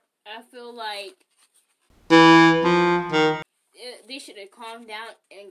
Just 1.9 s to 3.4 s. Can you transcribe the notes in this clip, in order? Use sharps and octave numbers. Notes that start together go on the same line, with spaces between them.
E3
F3
D#3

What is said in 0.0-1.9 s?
I feel like